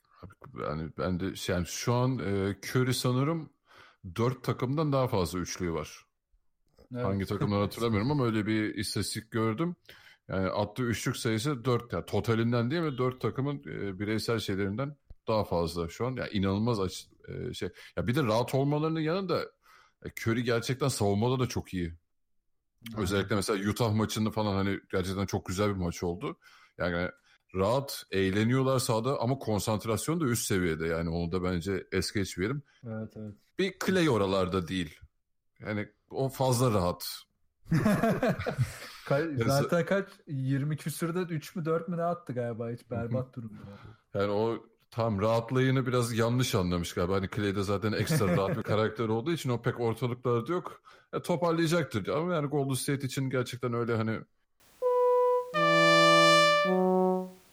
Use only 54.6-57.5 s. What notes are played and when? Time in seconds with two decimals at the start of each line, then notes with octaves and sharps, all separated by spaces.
54.83 B4
55.56 E3 D5
56.66 F#3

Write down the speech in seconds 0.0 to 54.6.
Yani ben de şey, yani şu an e, Curry sanırım dört takımdan daha fazla üçlüğü var. Evet. Hangi takımdan hatırlamıyorum ama öyle bir istatistik gördüm. Yani attığı üçlük sayısı 4 yani totalinden değil mi 4 takımın e, bireysel şeylerinden daha fazla şu an. Yani inanılmaz aç, e, şey. Ya bir de rahat olmalarının yanında Curry gerçekten savunmada da çok iyi. Özellikle mesela Utah maçında falan hani gerçekten çok güzel bir maç oldu. Yani rahat eğleniyorlar sahada ama konsantrasyon da üst seviyede yani onu da bence es geçmeyelim. Evet evet. Bir Clay oralarda değil. Yani o fazla rahat. Zaten kaç 20 küsürde 3 mü 4 mü ne attı galiba hiç berbat durumda. Yani o tam rahatlayını biraz yanlış anlamış galiba. Hani Clay de zaten ekstra rahat bir karakter olduğu için o pek ortalıklarda yok. E, toparlayacaktır ama yani Golden State için gerçekten öyle hani